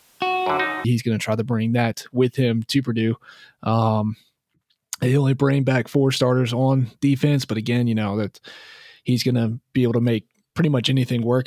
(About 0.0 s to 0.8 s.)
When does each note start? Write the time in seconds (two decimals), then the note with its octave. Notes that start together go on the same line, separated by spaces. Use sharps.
0.22 F#4
0.46 F#2 D3
0.59 D#4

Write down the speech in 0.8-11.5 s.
he's going to try to bring that with him to Purdue. Um, they only bring back four starters on defense, but again, you know that he's going to be able to make pretty much anything work.